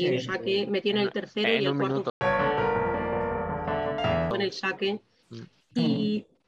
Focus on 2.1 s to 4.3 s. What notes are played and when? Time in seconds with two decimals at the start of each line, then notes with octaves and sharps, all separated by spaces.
2.21 G1 C#5
2.33 C#5
2.39 D3
2.45 A4
2.57 G1 A#4
2.76 F2
2.94 A#3 D5
3.12 G1
3.31 E1
3.49 D3
3.68 D3 E5
3.86 D3
3.98 F5
4.04 E2 E5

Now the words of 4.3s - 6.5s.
fue en el saque. Mm. Y